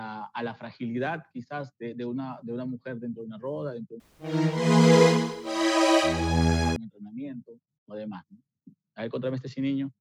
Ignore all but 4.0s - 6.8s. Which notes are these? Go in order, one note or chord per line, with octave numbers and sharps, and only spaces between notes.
D#3 E3 A#4
E3 A#3 G#4 B4 B5 C6
E4 C#5 D#5 G5 B5 D#6
E2 G#5